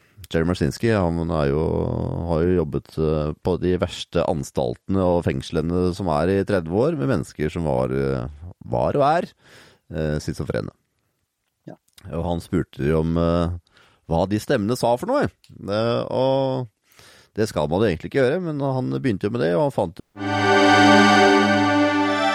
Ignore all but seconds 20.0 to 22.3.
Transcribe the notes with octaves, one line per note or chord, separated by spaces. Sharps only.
G#2 D4 G4 F#5 G6
D4
E5 G5 A6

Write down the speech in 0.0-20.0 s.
Jerry Marsinski han jo, har jo jobbet øh, på de verste anstaltene og fengslene som er i 30 år, med mennesker som var, øh, var og er schizofrene. Ja. Og han spurte jo om eh, hva de stemmene sa for noe. Eh, og det skal man egentlig ikke gjøre, men han begynte jo med det, og han fant